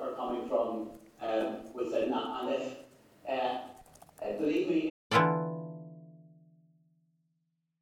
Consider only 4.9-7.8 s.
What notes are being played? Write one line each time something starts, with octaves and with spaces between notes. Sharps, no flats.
D3 E3 B3 F4 A4 D5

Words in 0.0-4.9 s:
are coming from um, within that. And if, uh, uh, believe me,